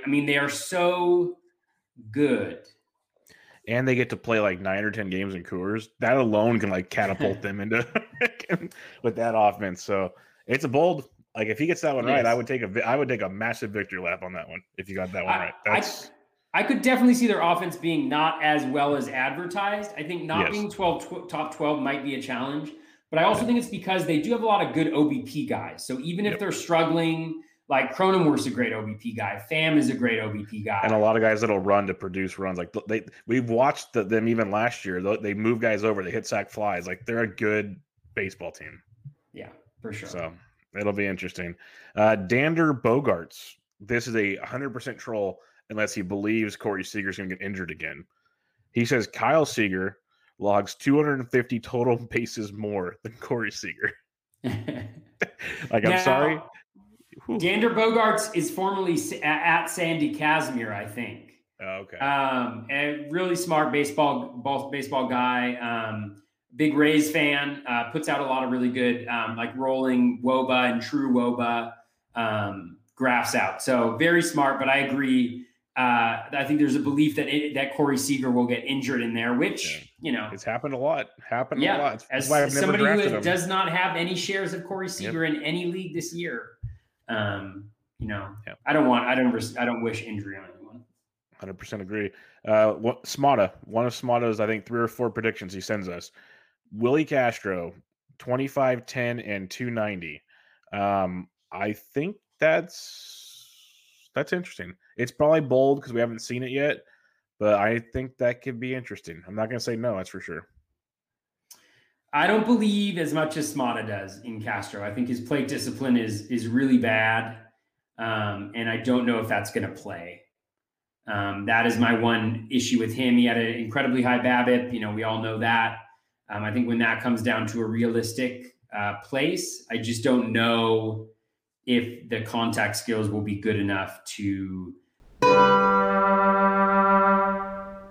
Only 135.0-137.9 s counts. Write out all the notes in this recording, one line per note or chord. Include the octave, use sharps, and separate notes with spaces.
G3 B4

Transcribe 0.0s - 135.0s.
I mean, they are so good. And they get to play like nine or ten games in Coors. That alone can like catapult them into with that offense. So it's a bold. Like if he gets that one yes. right, I would take a I would take a massive victory lap on that one if you got that one I, right. That's I, could definitely see their offense being not as well as advertised. I think not yes. being 12 tw- top 12 might be a challenge, but I also yeah. think it's because they do have a lot of good OBP guys. So even if yep. they're struggling, like Cronenworth's a great OBP guy, Pham is a great OBP guy, and a lot of guys that'll run to produce runs. Like they, we've watched the, them even last year. They move guys over, they hit sack flies. Like they're a good baseball team. Yeah, for sure. So it'll be interesting. Uh, Dander Bogarts. This is a 100% troll unless he believes Corey Seager's going to get injured again. He says Kyle Seager logs 250 total bases more than Corey Seager. like, I'm sorry. Dander Bogarts is formerly at Sandy Casimir, I think. Oh, okay. Um, a really smart baseball baseball guy. Um, big Rays fan. Uh, puts out a lot of really good, um, like rolling woba and true woba um, graphs out. So very smart. But I agree. Uh, I think there's a belief that it, that Corey Seager will get injured in there, which yeah. you know it's happened a lot. Happened yeah, a lot. As somebody who does not have any shares of Corey Seager yep. in any league this year, um, you know, yep. I don't want. I don't. I don't wish injury on anyone. Hundred percent agree. Uh, what Smata? One of Smata's, I think, three or four predictions he sends us. Willi Castro, 25, 10, and 290. Um, I think that's that's interesting. It's probably bold because we haven't seen it yet, but I think that could be interesting. I'm not going to say no, that's for sure. I don't believe as much as Smata does in Castro. I think his plate discipline is is really bad, um, and I don't know if that's going to play. Um, that is my one issue with him. He had an incredibly high BABIP. You know, we all know that. Um, I think when that comes down to a realistic uh, place, I just don't know if the contact skills will be good enough to